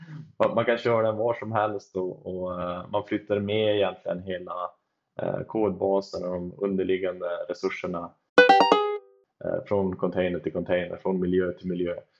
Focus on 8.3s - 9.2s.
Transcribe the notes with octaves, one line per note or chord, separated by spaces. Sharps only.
B4
G4
A#5
G#4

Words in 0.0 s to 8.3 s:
man kan köra den var som helst och, och eh, man flyttar med egentligen hela kodbasen och de underliggande resurserna